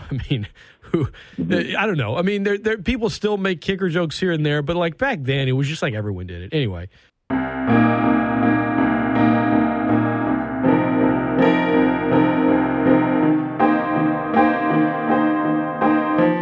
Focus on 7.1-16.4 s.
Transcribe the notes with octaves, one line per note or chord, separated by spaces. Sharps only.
C2
A#2 A#3 D#4
C2
A#2 A#3 D#4
C2
A#2 A#3 D#4
C2
A#2 A#3 D#4
C2
C3 F3 D#4 A#4
C2
C3 F3 D#4 A#4
C2
C3 F3 D#4 A#4
C2
C3 F3 D#4 A#4
D#3
A#3 D#4 G4 C5
D#3
A#3 D#4 G4 C5
D#3
A#3 D#4 G4 C5
D#3
A#3 D#4 G4 C5
F3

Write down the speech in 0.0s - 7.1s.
I mean, who? I don't know. I mean, there, there people still make kicker jokes here and there, but like back then, it was just like everyone did it anyway.